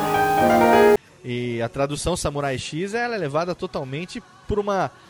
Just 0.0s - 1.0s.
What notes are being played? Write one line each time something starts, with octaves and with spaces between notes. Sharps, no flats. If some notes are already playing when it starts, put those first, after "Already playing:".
Already playing: D#3 G#3 D4 G#5
G5
F3 A#3 D#4 G5
F5
A#4
G#4